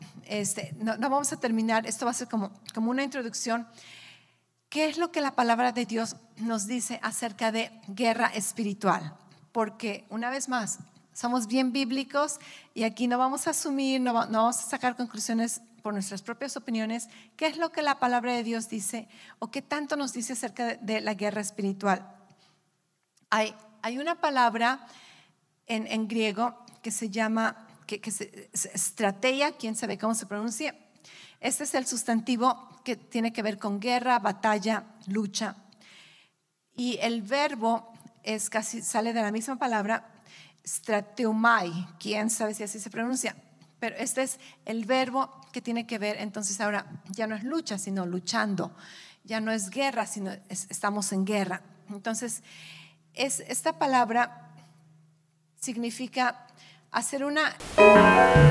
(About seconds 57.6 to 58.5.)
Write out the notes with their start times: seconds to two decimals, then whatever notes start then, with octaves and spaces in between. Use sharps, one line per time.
57.78 A3 G4 G#4 D#5 B5 D#7
57.95 F#2 G6
58.14 B4 E5 F#5
58.35 D3